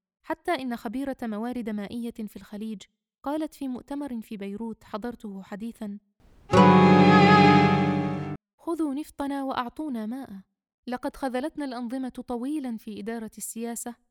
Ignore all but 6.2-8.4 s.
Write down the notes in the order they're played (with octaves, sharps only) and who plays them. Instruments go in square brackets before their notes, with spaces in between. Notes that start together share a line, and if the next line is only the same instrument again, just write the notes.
[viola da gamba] G2 D3 D#3 [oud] F#3 B4 [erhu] G#4